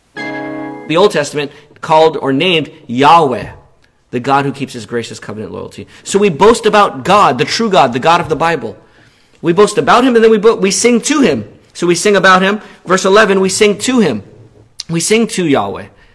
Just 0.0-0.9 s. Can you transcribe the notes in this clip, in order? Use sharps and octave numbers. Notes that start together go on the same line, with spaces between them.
C#3 A3 B3 D#4 G#4 G#6 C7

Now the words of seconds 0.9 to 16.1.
the Old Testament, called or named Yahweh the God who keeps his gracious covenant loyalty. So we boast about God, the true God, the God of the Bible. We boast about him and then we, bo- we sing to him. So we sing about him. Verse 11, we sing to him. We sing to Yahweh.